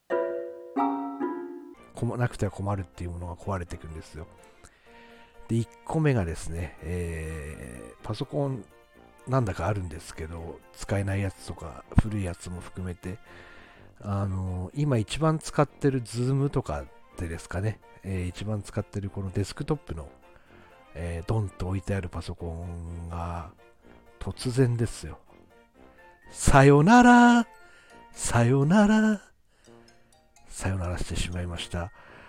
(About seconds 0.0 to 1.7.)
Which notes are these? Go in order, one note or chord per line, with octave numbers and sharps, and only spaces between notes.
F4 B4 C#5 D5 E5
C#4 G4 F5 G#5 A#5 E6
D4 D#4 F4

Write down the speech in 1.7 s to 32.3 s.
こなくては困るっていうものが壊れていくんですよ。で、1個目がですね、えーパソコン なんだかあるんですけど、使えないやつとか古いやつも含めて、あの今一番使ってる Zoom とか でですかね、えー一番使ってるこのデスクトップの、えードンと置いてあるパソコンが突然ですよ。さよならさよならさよならしてしまいました。